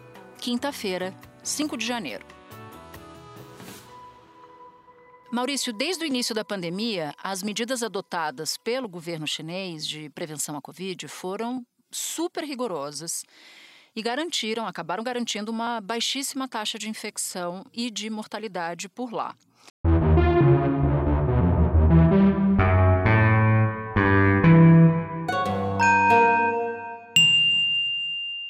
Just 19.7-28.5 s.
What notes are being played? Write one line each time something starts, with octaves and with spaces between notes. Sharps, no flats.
E2
D#2
F4
C#3
D2
D2
B2
F2
D#2
D#2
E3
G3
F#2
A2
G2
E3
C#5 F#5
G2
A#5 G6 D#7
A#3 A#5
F7